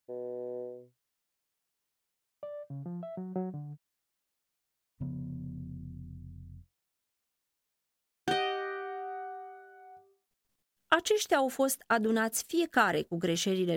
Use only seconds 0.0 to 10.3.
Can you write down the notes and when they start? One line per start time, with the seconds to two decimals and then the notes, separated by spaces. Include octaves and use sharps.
0.09 B2
2.43 D5
2.70 C#3
2.86 F3
3.03 E5
3.17 F#3
3.36 F#3
3.54 D3
5.00 F1 C#3 F3 B3
8.28 G4 D#5 F#5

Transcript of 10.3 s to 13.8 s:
Aceștia au fost adunați fiecare cu greșelile